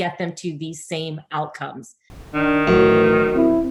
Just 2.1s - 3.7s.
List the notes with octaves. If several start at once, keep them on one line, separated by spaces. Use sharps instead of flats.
D#3 D4
F#2 A2 E3
C4 E4